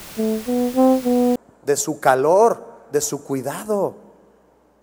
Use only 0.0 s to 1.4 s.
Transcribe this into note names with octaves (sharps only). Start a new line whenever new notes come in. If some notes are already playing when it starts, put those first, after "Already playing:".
A3
B3
C4
B3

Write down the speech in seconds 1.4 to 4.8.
de su calor, de su cuidado